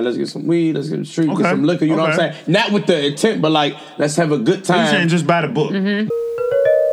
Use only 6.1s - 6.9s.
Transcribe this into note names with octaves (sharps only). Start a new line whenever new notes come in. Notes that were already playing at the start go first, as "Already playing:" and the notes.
Already playing: A#4
B4
C#5
D#5